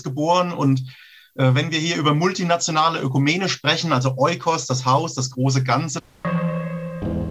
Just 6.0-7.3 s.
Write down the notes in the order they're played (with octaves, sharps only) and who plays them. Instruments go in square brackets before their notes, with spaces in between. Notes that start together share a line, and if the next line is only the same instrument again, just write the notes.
[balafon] E3 F3 [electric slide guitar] C5 C#5
[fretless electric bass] E2 G#2